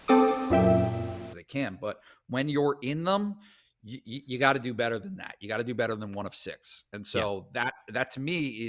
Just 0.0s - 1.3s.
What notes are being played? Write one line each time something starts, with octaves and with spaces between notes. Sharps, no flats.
C4 A4 D6 D#6
F#2 A#2 E5 G5